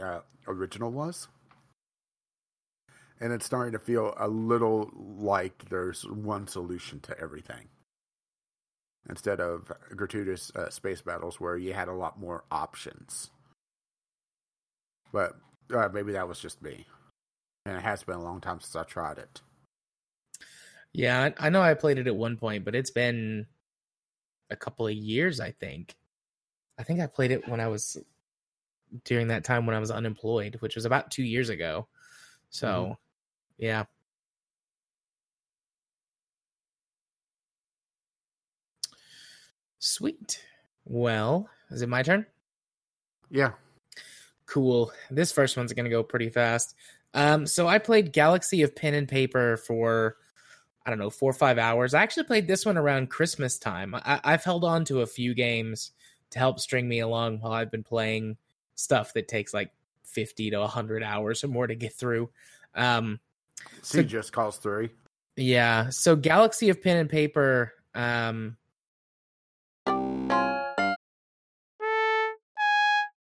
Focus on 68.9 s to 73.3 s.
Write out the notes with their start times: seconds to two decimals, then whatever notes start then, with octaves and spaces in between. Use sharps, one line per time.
69.87 C2 G4 D5 G5
70.30 F3 F4 C#5 G#5 F6
70.78 G2 D5 F5 F6
71.82 A4
72.60 G#5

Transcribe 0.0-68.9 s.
uh, original was. And it's starting to feel a little like there's one solution to everything instead of gratuitous uh, space battles where you had a lot more options. But uh, maybe that was just me. And it has been a long time since I tried it. Yeah, I, know I played it at one point, but it's been a couple of years, I think. I think I played it when I was during that time when I was unemployed, which was about two years ago. So, mm-hmm. Yeah. Sweet. Well, is it my turn? Yeah. Cool. This first one's going to go pretty fast. Um, so I played Galaxy of Pen and Paper for I don't know four or five hours. I actually played this one around Christmas time. I, I've held on to a few games to help string me along while I've been playing stuff that takes like fifty to hundred hours or more to get through. Um, so, just calls three. Yeah. So Galaxy of Pen and Paper um,